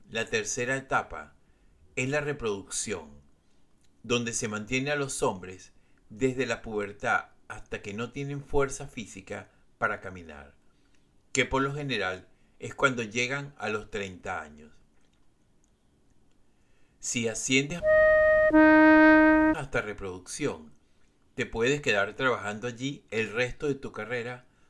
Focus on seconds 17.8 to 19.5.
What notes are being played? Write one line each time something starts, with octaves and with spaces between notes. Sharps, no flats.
D#5
D#4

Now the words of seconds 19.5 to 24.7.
hasta reproducción, te puedes quedar trabajando allí el resto de tu carrera